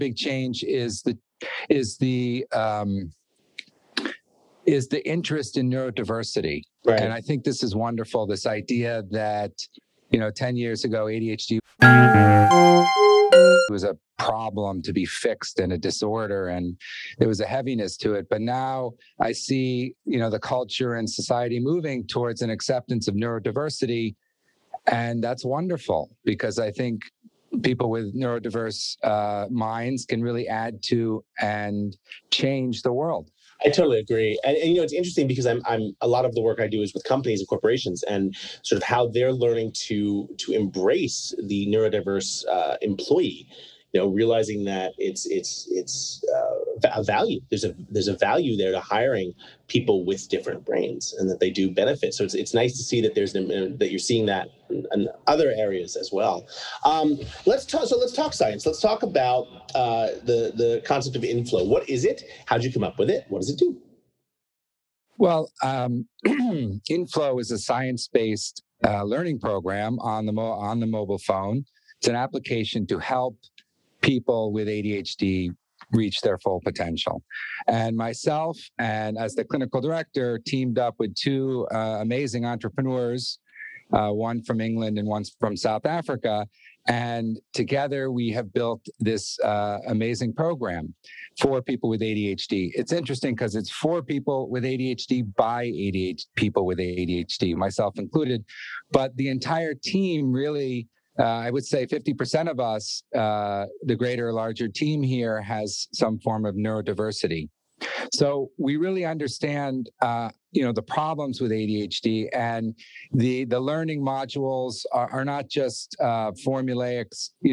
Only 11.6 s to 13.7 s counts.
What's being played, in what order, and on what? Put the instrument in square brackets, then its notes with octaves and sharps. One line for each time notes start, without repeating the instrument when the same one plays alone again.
[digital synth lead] B2 [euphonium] A3 [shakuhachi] G5 [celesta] F6 G#6
[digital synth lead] G#2
[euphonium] F3 [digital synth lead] C6
[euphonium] G#4
[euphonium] F#3 [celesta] C5 [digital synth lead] F6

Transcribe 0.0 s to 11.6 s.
big change is the is the um, is the interest in neurodiversity. Right. And I think this is wonderful. This idea that, you know, 10 years ago, ADHD